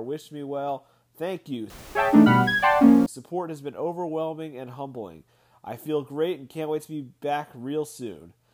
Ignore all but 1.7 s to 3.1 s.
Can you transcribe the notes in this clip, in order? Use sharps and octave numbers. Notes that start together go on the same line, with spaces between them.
G#4 C#5 E5 G5 A5
E3 A3 D4 D#4
B2 G3 F#5 B5 F6
G#6
D5 F#5 G5 A5 C6
F3 A#3 C#4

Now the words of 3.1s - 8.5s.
Support has been overwhelming and humbling. I feel great and can't wait to be back real soon.